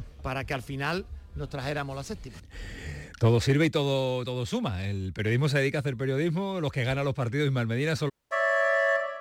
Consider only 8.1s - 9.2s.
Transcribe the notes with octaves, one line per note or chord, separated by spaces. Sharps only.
C#5 D5 E5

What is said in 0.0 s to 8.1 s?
para que al final nos trajéramos la séptima. Todo sirve y todo, todo suma. El periodismo se dedica a hacer periodismo, los que ganan los partidos y Malmedina son